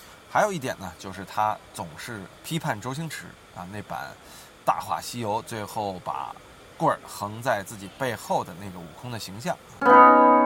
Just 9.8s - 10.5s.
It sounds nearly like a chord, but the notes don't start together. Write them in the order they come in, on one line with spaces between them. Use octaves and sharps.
C#4 B3 D#4 C#5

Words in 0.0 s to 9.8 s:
还有一点呢，就是他总是批判周星驰啊那版《大话西游》，最后把。棍儿横在自己背后的那个悟空的形象，